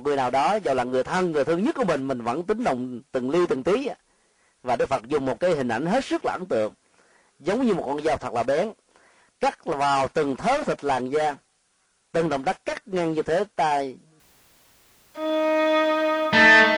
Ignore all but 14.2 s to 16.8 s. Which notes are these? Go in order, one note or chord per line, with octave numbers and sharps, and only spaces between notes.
D#4
A3 D#4